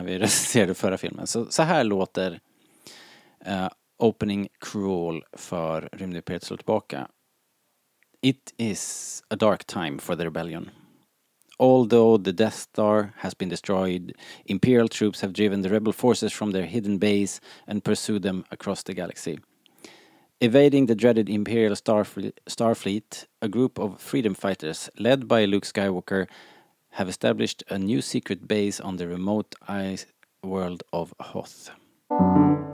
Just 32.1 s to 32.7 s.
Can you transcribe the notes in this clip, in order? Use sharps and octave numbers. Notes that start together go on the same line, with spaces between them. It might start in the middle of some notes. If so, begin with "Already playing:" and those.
Already playing: B3 D4
F#2
D3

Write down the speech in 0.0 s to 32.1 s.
vi recenserade förra filmen. Så, så här låter eh, opening crawl för Rymdimperiet slår tillbaka. It is a dark time for the rebellion. Although the Death Star has been destroyed, Imperial troops have driven the rebel forces from their hidden base and pursued them across the galaxy. Evading the dreaded Imperial Starfle- Starfleet, a group of freedom fighters led by Luke Skywalker have established a new secret base on the remote ice world of Hoth.